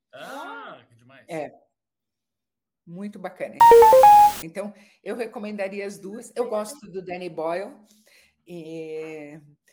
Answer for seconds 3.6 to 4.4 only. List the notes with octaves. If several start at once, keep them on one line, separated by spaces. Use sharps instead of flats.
A#5
A#4
A5
C5
G#5